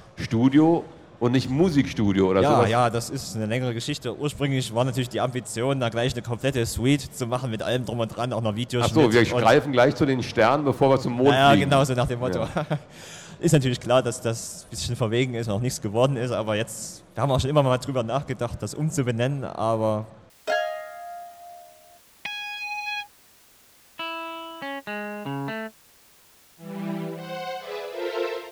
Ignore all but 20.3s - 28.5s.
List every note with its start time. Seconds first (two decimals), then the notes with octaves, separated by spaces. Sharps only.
20.47 D#5 F5 G#5
22.26 G#5
23.99 E4
24.62 C#4
24.87 G#3
25.26 C#3
25.48 A3
26.57 E3 G3
27.14 C5 F#5
27.57 G#4 B4 D5 E5
27.90 F4 A4 A#4 C5 E5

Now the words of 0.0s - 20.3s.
Studio und nicht Musikstudio oder ja, sowas? Ja, das ist eine längere Geschichte. Ursprünglich war natürlich die Ambition, da gleich eine komplette Suite zu machen mit allem drum und dran, auch noch Videos. Achso, wir greifen gleich zu den Sternen, bevor wir zum Mond ja, fliegen. Ja, genau so nach dem Motto. Ja. Ist natürlich klar, dass das ein bisschen verwegen ist und auch nichts geworden ist, aber jetzt, wir haben auch schon immer mal drüber nachgedacht, das umzubenennen, aber